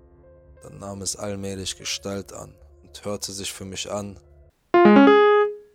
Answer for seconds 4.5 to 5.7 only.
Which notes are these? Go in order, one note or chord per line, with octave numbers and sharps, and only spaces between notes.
F4
G#3
C#4
G#4